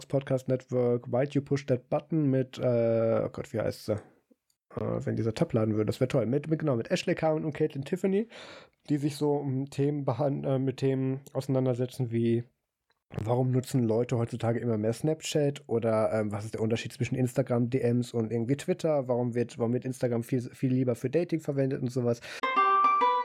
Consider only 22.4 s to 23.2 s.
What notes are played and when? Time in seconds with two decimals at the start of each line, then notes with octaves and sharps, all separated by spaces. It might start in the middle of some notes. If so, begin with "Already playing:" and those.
22.43 C5
22.56 G4
22.84 D6
23.01 B4